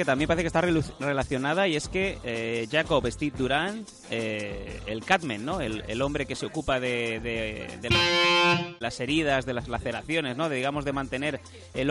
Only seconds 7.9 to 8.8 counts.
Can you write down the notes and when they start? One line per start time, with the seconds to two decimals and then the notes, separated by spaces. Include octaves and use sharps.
7.91 F4 C5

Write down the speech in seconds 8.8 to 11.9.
las heridas, de las laceraciones, ¿no? De, digamos, de mantener el